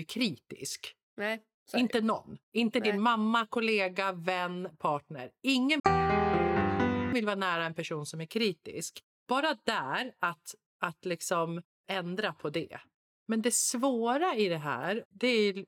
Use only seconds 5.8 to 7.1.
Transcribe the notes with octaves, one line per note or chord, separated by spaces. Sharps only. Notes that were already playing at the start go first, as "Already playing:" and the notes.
E2 G4
G#3
F3
G2
B3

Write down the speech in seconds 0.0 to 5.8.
kritisk. Nej. Inte någon. Inte Nej. din mamma, kollega, vän, partner. Ingen